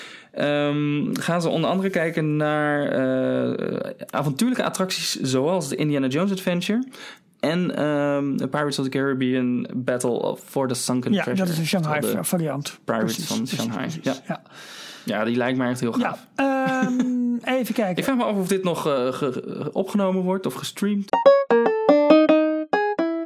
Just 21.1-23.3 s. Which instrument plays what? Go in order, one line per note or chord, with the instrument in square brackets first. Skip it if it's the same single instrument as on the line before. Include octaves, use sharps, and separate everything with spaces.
[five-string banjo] A#5
C#5
A#3
A4
D4
D#4
D#4
G#4
E4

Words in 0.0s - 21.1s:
Ehm, gaan ze onder andere kijken naar eh, avontuurlijke attracties zoals de Indiana Jones Adventure. En ehm, Pirates of the Caribbean Battle of for the Sunken Ja, Treasure. dat is een Shanghai variant. Pirates van Shanghai, ja. ja. Ja, die lijkt mij echt heel Ja, gaaf. ehm, Even kijken. Ik vraag me af of dit nog eh, ge- opgenomen wordt of gestreamd.